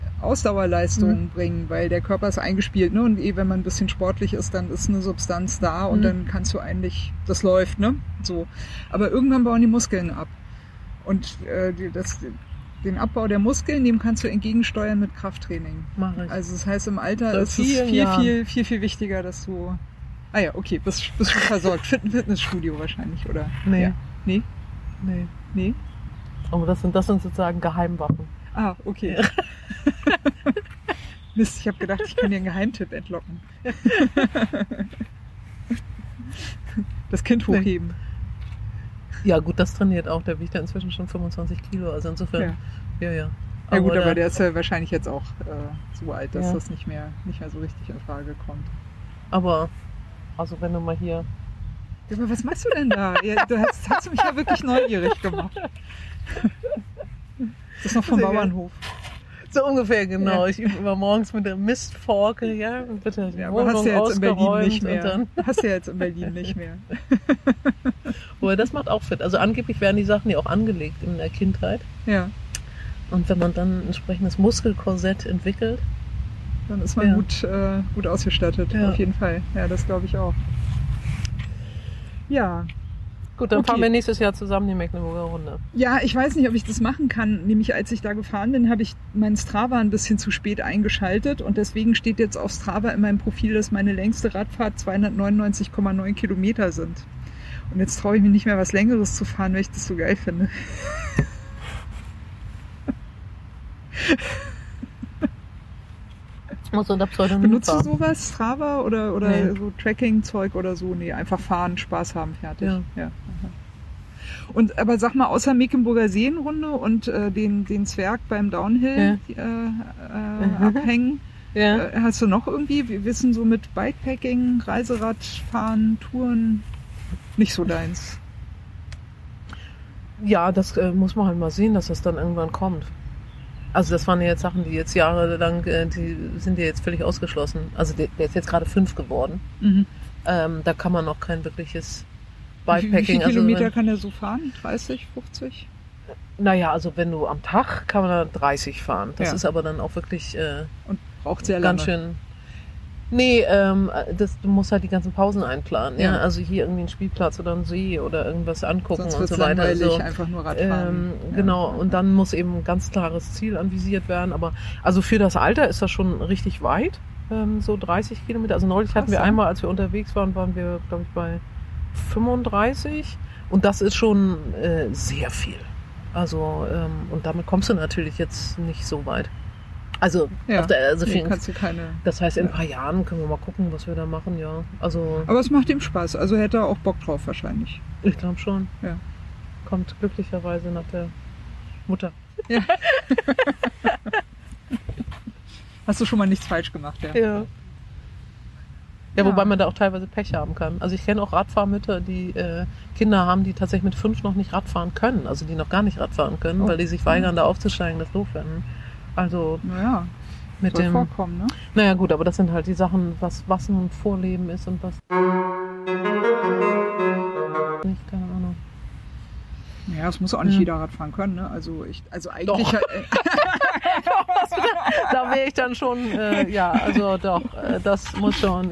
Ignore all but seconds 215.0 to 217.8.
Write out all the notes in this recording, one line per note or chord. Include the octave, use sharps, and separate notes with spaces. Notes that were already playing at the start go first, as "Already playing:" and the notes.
F#3
F#3
G#3
A#3
F#3
G#3
F#3
D#3
D#3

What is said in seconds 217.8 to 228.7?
nicht, keine Ahnung. Naja, es muss auch nicht Ja. jeder Radfahren können, ne? Also ich, also eigentlich. Doch. halt- da wäre ich dann schon, äh, ja, also doch, äh, das muss schon.